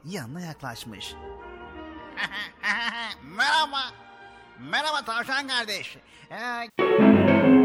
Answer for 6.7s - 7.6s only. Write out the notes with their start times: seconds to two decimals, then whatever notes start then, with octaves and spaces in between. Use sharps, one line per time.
6.79 F#4 A4 C#5
6.98 G3 G#3 C4 E4
7.12 G2 F#3 D#4
7.27 E3 E4 C5 C#5
7.41 B3 C4 G#4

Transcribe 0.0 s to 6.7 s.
yanına yaklaşmış. Merhaba. Merhaba tavşan kardeş. Ee,